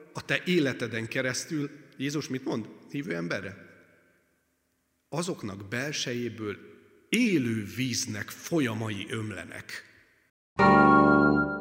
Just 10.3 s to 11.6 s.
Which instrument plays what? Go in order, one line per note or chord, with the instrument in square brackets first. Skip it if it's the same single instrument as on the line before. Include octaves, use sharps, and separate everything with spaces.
[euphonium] D2 [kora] G3 A#4 [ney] C#6 [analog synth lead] F6